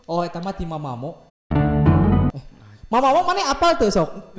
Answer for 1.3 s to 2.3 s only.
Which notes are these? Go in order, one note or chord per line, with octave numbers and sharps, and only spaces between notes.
D2 D3
F#1 F#2 D3 E3
G#3
B3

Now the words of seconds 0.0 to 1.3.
Oh eta mah ti Mamamo.